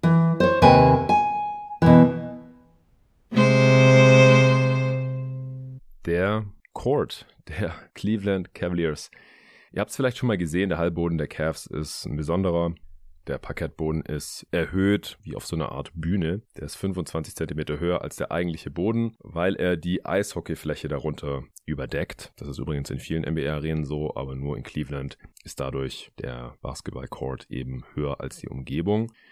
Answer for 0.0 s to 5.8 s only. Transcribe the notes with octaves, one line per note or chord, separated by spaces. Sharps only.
E3
C5 C#5
D#2 C3 A#3 B4 G#5
G#5
B2 E3
C3 G#3 C5